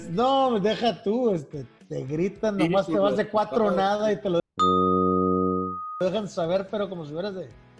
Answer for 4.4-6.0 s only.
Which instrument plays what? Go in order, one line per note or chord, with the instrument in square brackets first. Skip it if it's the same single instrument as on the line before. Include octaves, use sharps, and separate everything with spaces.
[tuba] F#2 [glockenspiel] D#6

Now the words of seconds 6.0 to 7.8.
dejan saber, pero como si fueras de